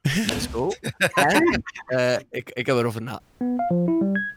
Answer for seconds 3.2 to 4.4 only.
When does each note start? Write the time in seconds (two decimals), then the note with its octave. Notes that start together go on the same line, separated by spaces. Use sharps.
3.41 B3
3.59 F5
3.71 F3
3.88 E4
4.01 G3
4.15 G#6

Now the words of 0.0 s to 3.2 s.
Let's go. En, eh, ik, ik heb erover na.